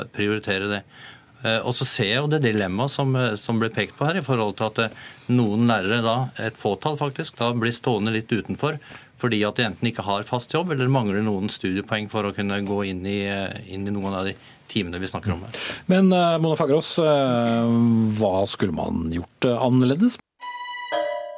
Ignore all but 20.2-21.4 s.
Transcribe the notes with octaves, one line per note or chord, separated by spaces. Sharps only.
B5
D5 D#5 F5